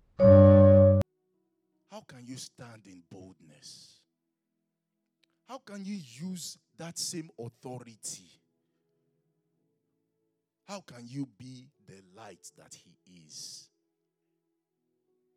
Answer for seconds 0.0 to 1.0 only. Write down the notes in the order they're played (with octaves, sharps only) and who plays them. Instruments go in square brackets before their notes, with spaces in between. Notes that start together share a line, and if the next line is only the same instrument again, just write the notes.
[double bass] G2 [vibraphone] C#5